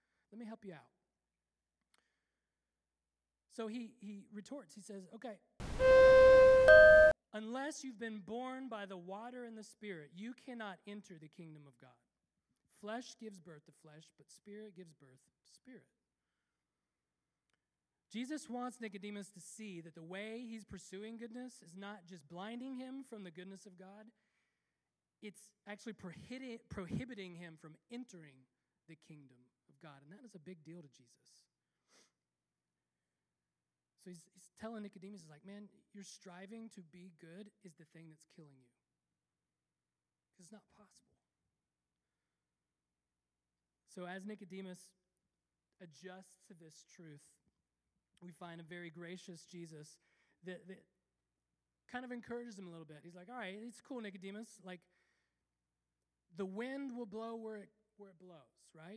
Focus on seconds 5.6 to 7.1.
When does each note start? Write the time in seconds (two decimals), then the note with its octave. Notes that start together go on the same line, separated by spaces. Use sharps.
5.82 C5
6.68 D#5 G6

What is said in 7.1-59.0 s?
Unless you've been born by the water and the Spirit, you cannot enter the kingdom of God. Flesh gives birth to flesh, but Spirit gives birth to spirit. Jesus wants Nicodemus to see that the way he's pursuing goodness is not just blinding him from the goodness of God, it's actually prohibiting, him from entering the kingdom of God. And that is a big deal to Jesus. So he's, he's telling Nicodemus, he's like, man, your striving to be good is the thing that's killing you. Because it's not possible. So as Nicodemus adjusts to this truth, we find a very gracious Jesus that, that kind of encourages him a little bit. He's like, all right, it's cool, Nicodemus. Like, the wind will blow where it, where it blows, right?